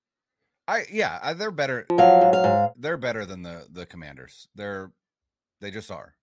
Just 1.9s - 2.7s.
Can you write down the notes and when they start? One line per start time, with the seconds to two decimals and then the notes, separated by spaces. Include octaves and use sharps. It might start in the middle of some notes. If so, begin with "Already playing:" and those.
Already playing: F3
1.98 F#3 F5
2.21 G#2
2.33 F5
2.44 G#2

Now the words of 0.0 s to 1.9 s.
I yeah, I- they're better.